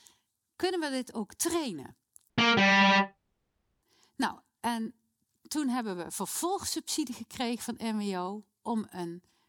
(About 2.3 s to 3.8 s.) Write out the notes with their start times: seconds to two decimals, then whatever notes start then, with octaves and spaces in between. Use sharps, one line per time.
2.38 A#3
2.57 G3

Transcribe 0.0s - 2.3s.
kunnen we dit ook trainen?